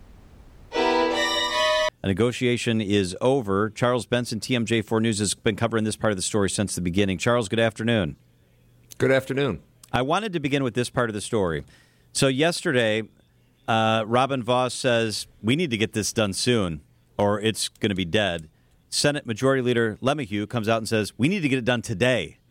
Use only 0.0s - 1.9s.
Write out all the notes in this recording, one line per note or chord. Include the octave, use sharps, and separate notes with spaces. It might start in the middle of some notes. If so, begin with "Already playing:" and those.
B3 E4 G4 A#4 B4
D5 B5 A#6
D#5 B5 C#6 A6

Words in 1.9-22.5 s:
A negotiation is over. Charles Benson, TMJ4 News, has been covering this part of the story since the beginning. Charles, good afternoon. Good afternoon. I wanted to begin with this part of the story. So, yesterday, uh, Robin Vos says we need to get this done soon, or it's going to be dead. Senate Majority Leader LeMahieu comes out and says we need to get it done today,